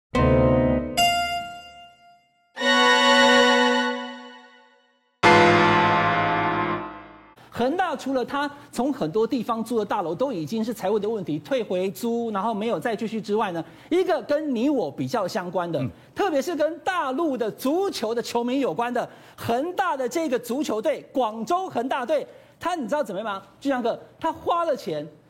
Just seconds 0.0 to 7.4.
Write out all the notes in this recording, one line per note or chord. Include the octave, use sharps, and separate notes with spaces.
D2 C3 B3 D#4 C5
F5
B3 C#5 A5 B5 F#6 A#6
A1 G#2 F4 B4 A5 C7